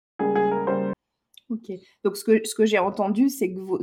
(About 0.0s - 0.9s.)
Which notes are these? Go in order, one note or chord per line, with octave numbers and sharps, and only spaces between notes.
C#2 C#3 G3 A#3 G#4
G#4
A#4
C#3 G3 A#3 C5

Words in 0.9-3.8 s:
Ok. Donc, ce que, ce que j'ai entendu, c'est que